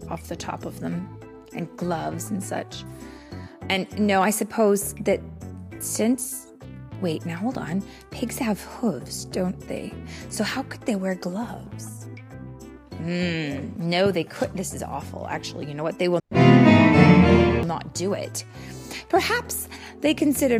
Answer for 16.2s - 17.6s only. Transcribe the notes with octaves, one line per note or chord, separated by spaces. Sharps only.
C3 E3 G#3 B3 F4
G#2 E3 A3 D#4
F2 D3 F#3 A#3 A4
E2 B2 G3 A#3 F4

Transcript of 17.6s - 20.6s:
not do it. Perhaps they consider